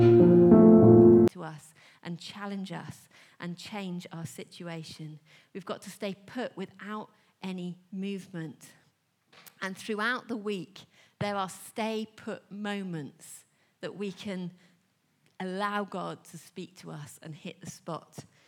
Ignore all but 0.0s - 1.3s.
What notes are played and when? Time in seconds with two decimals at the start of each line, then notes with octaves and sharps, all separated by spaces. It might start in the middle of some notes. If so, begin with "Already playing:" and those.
Already playing: A#2
0.20 F3
0.51 A3
0.82 A#2